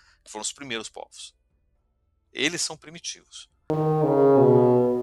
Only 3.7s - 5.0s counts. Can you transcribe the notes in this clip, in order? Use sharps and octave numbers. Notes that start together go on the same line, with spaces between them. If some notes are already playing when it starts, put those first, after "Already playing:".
Already playing: D#3
C#3
B2